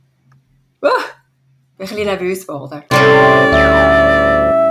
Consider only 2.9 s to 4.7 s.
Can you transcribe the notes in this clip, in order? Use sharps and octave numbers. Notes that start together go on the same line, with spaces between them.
A2 C3 G3 C#4 D5 C6
D2 E5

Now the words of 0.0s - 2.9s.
uh, ein bisschen nervös geworden.